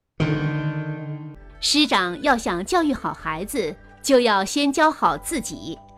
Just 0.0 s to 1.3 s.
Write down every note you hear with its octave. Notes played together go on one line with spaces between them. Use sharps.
D3 D#3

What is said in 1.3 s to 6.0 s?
师长要想教育好孩子，就要先教好自己，